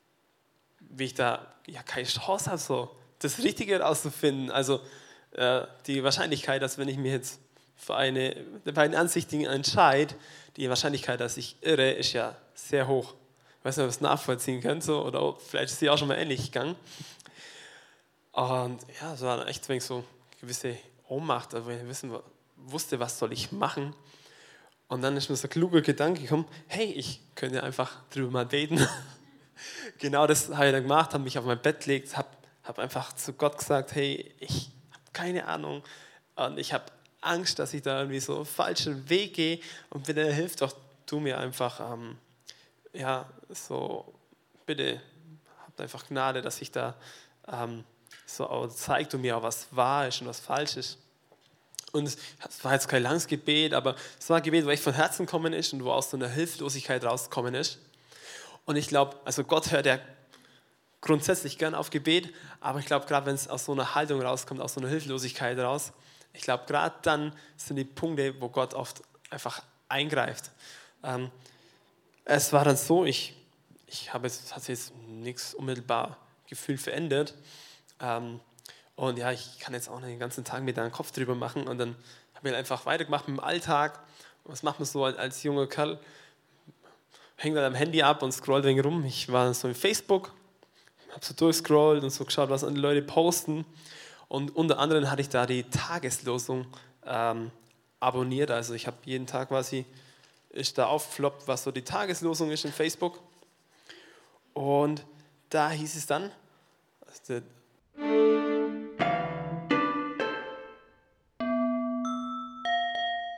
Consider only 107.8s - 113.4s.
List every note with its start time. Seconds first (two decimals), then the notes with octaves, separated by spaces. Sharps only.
108.00 A3 D4
108.99 D2 E3 F5
109.71 D4 B4
110.20 A4 C5
111.40 B3
112.05 E6
112.65 F5
112.95 F5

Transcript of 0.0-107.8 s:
wie ich da ja keine Chance habe, so das Richtige herauszufinden. Also äh, die Wahrscheinlichkeit, dass wenn ich mich jetzt für eine der beiden Ansichten entscheide, die Wahrscheinlichkeit, dass ich irre, ist ja sehr hoch. Ich weiß nicht, ob ihr es nachvollziehen könnt, so, oder vielleicht ist sie auch schon mal ähnlich gegangen. Und ja, es war echt so eine gewisse Ohnmacht, also ich wissen, wusste, was soll ich machen. Und dann ist mir so ein kluger Gedanke gekommen, hey, ich könnte einfach drüber mal beten. genau das habe ich dann gemacht, habe mich auf mein Bett gelegt, habe hab einfach zu Gott gesagt, hey, ich habe keine Ahnung und ich habe Angst, dass ich da irgendwie so einen falschen Weg gehe und bitte hilf doch du mir einfach, ähm, ja, so, bitte habt einfach Gnade, dass ich da ähm, so zeigt du mir auch, was wahr ist und was falsch ist. Und es war jetzt kein langes Gebet, aber es war ein Gebet, wo echt von Herzen gekommen ist und wo aus so einer Hilflosigkeit rausgekommen ist. Und ich glaube, also Gott hört ja grundsätzlich gern auf Gebet, aber ich glaube, gerade wenn es aus so einer Haltung rauskommt, aus so einer Hilflosigkeit raus, ich glaube, gerade dann sind die Punkte, wo Gott oft einfach eingreift. Ähm, es war dann so, ich, ich habe jetzt, jetzt nichts unmittelbar gefühlt verändert. Ähm, und ja, ich kann jetzt auch den ganzen Tag mit deinem Kopf drüber machen. Und dann habe ich einfach weitergemacht mit dem Alltag. Was macht man so als, junger Kerl? Hängt dann am Handy ab und scrollt wegen rum. Ich war so in Facebook, habe so durchscrollt und so geschaut, was andere Leute posten. Und unter anderem hatte ich da die Tageslosung ähm, abonniert. Also ich habe jeden Tag quasi, ist da aufgefloppt, was so die Tageslosung ist in Facebook. Und da hieß es dann, also